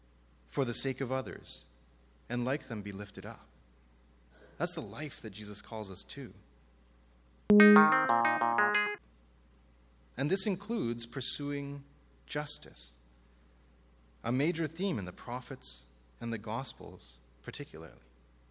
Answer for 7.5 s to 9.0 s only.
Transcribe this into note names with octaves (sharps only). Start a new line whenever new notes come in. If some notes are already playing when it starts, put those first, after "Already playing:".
Already playing: G#3
D#4
D#3
C4
A#2
D#4
A#2
G#3
G#4